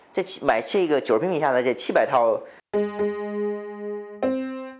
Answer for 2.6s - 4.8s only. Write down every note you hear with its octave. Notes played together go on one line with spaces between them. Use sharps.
G#3
G#3
C4